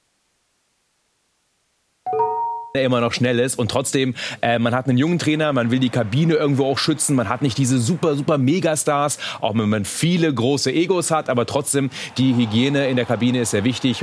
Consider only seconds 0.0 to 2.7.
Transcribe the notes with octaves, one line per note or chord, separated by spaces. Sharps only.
F#5
A4
A#5